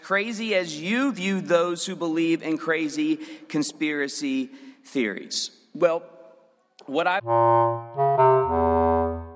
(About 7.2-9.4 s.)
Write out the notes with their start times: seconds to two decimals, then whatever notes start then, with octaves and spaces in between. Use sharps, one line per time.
7.23 A#2
7.97 C#3
8.17 C3
8.45 E2